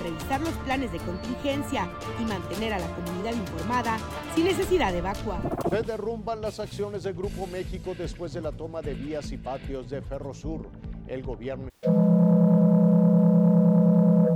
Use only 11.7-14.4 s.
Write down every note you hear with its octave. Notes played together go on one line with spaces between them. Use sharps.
E3 F3 G#3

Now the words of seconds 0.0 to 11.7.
revisar los planes de contingencia y mantener a la comunidad informada sin necesidad de evacuar. Se derrumban las acciones de Grupo México después de la toma de vías y patios de Ferrosur. El gobierno